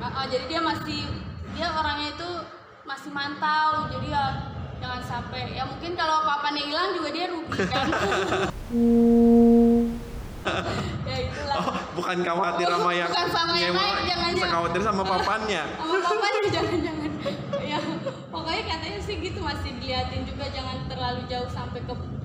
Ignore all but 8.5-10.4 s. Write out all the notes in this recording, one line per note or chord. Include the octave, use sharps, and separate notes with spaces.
A#3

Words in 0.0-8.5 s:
Uh, uh, jadi dia masih dia orangnya itu masih mantau jadi ya jangan sampai ya mungkin kalau papannya hilang juga dia rugi kan